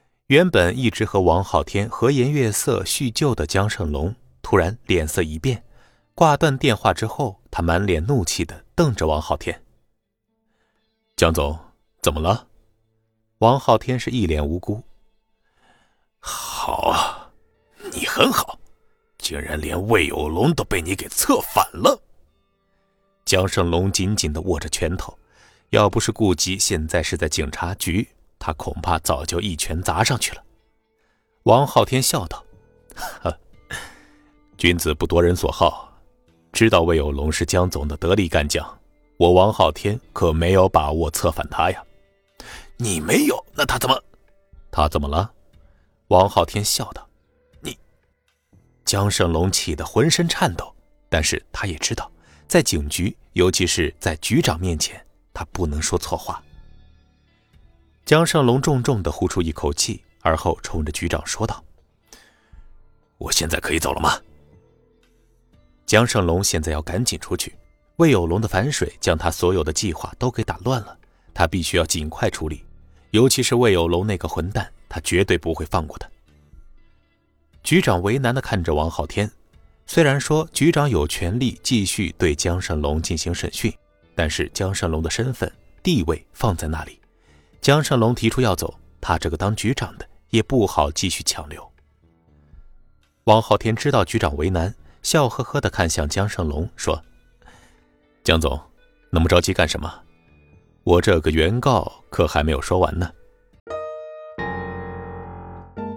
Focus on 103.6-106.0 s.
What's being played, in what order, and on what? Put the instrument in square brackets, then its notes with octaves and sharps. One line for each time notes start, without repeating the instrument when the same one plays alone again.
[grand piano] A#4 D#5
[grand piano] F1 F#2 G#5 [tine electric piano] A#4 C6 A#6
[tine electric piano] F#2 G#3 A#3 [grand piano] A#4 A5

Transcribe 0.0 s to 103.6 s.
原本一直和王浩天和颜悦色叙旧的江胜龙，突然脸色一变，挂断电话之后，他满脸怒气的瞪着王浩天。江总，怎么了？王浩天是一脸无辜。好啊，你很好，竟然连魏有龙都被你给策反了。江胜龙紧紧的握着拳头，要不是顾及现在是在警察局。他恐怕早就一拳砸上去了。王浩天笑道：“，君子不夺人所好，知道魏有龙是江总的得力干将，我王浩天可没有把握策反他呀。你没有，那他怎么？他怎么了？”王浩天笑道：“你。”江胜龙气得浑身颤抖，但是他也知道，在警局，尤其是在局长面前，他不能说错话。江胜龙重重的呼出一口气，而后冲着局长说道：“我现在可以走了吗？”江胜龙现在要赶紧出去。魏有龙的反水将他所有的计划都给打乱了，他必须要尽快处理。尤其是魏有龙那个混蛋，他绝对不会放过他。局长为难的看着王浩天，虽然说局长有权利继续对江胜龙进行审讯，但是江胜龙的身份地位放在那里。江胜龙提出要走，他这个当局长的也不好继续强留。王浩天知道局长为难，笑呵呵的看向江胜龙说：“江总，那么着急干什么？我这个原告可还没有说完呢。